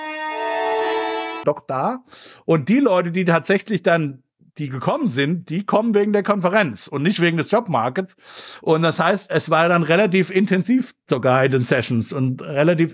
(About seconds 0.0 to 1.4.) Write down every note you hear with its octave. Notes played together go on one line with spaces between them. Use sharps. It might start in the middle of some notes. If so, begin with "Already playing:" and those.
Already playing: D#4
F#4 A4 E5 A5
E4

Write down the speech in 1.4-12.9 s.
doch da. Und die Leute, die tatsächlich dann die gekommen sind, die kommen wegen der Konferenz und nicht wegen des Jobmarkets. Und das heißt, es war dann relativ intensiv sogar in den Sessions und relativ